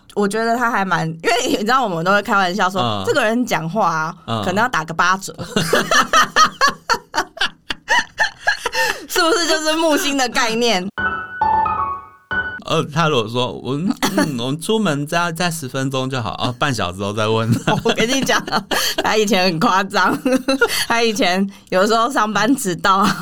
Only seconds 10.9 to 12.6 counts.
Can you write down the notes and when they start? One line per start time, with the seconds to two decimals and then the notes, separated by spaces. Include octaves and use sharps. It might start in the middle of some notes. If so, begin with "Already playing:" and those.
10.98 F#6
11.05 E6
11.41 A5
11.53 A5
11.65 D#6
11.78 C#6
12.31 F#6